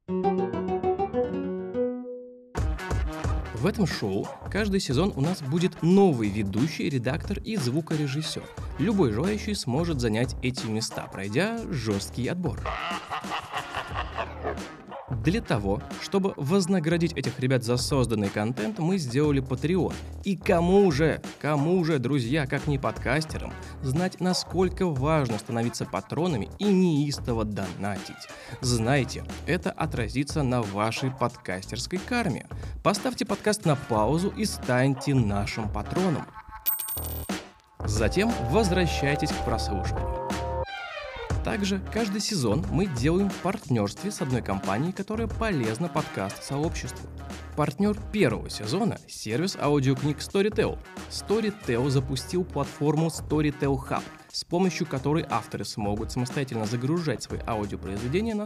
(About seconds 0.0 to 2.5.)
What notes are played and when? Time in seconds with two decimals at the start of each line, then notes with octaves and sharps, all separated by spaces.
0.08 F#3
0.23 F#3 G4
0.38 A#2 G4
0.53 F#3 E4
0.68 D2 F#4
0.83 D3 F#4
0.98 D2 G4
1.13 A#2 B3
1.24 D4
1.28 F#3
1.33 C#4
1.43 F#3
1.58 A#2
1.74 B3